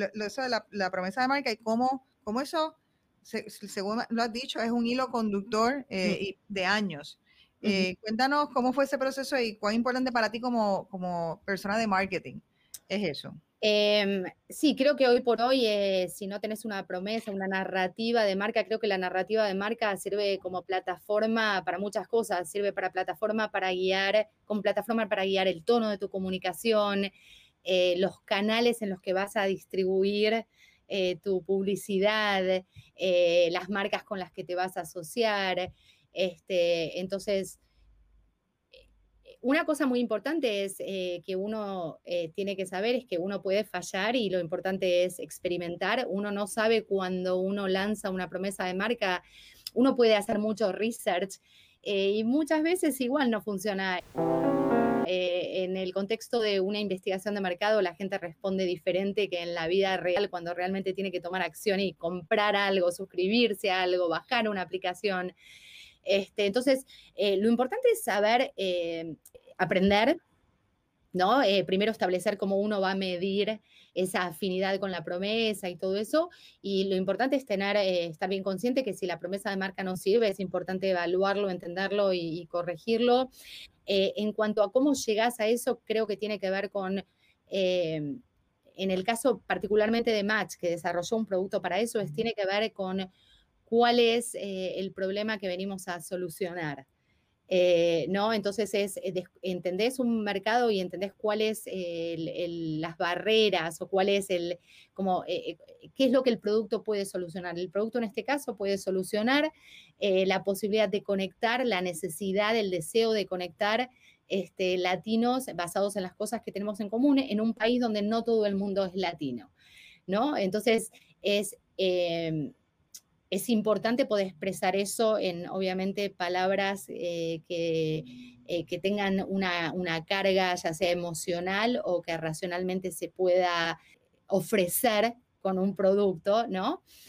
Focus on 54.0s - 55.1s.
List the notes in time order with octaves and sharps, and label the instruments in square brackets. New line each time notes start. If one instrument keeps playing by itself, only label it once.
[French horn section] C3 [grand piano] E3
[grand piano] C#4
A#3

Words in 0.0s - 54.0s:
eso de la, promesa de marca y cómo, cómo eso, según lo has dicho, es un hilo conductor de años. Cuéntanos cómo fue ese proceso y cuán importante para ti como, como persona de marketing es eso. Em, sí, creo que hoy por hoy, eh, si no tenés una promesa, una narrativa de marca, creo que la narrativa de marca sirve como plataforma para muchas cosas, sirve para plataforma para guiar, como plataforma para guiar el tono de tu comunicación, eh, los canales en los que vas a distribuir eh, tu publicidad, las marcas con las que te vas a asociar. Este, entonces, una cosa muy importante es eh, que uno eh, tiene que saber es que uno puede fallar y lo importante es experimentar. Uno no sabe cuando uno lanza una promesa de marca, uno puede hacer mucho research eh, y muchas veces igual no funciona.